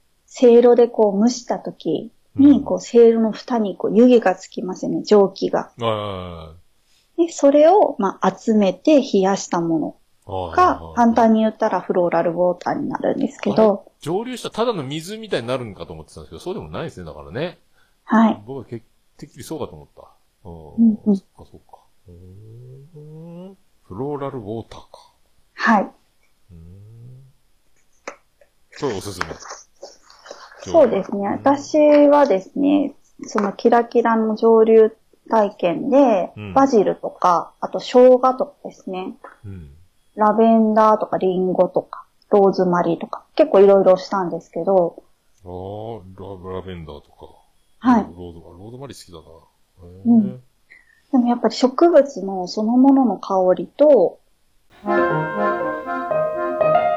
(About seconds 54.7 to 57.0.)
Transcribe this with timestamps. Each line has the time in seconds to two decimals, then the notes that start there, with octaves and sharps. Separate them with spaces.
54.85 G#3 C4 F4
54.97 C5
55.10 D#3 A#4
55.35 G#3 C4 F4
55.60 D#3 C5
55.85 C4 F4
56.11 D#3 D#5
56.36 C4 F4
56.61 D#3 D#5
56.75 F5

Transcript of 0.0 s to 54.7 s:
せいろでこう蒸した時に、うんこう、せいろの蓋にこう湯気がつきますよね、蒸気が。あで、それを、まあ、集めて冷やしたもあ、のあが、簡単に言ったらフローラルウォーターになるんですけど、蒸留したただの水みたいになるんかと思ってたんですけど、そうでもないですね、だからね。はい。僕はけてっきりそうかと思った。うんうんそっか、そっか。うーんフローラルウォーターか。はい。うーんそれおすすめ。そうですね。私はですね、そのキラキラの上流体験でうん、バジルとか、あと生姜とかですね、うん。ラベンダーとかリンゴとか、ローズマリーとか、結構いろいろしたんですけど、ああ、ララベンダーとか。はいローズマリー、好きだな。うんでもやっぱり植物のそのものの香りと、